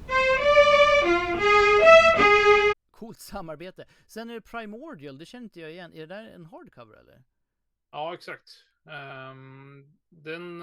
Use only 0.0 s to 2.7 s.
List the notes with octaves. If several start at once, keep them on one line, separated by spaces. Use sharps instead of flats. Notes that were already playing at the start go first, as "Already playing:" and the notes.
C5
D5
F4
G#4
E5
G#4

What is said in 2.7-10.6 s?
Coolt samarbete. Sen är det Primordial, det känner inte jag igen. Är det där en hardcover eller? Ja, exakt. Um, den...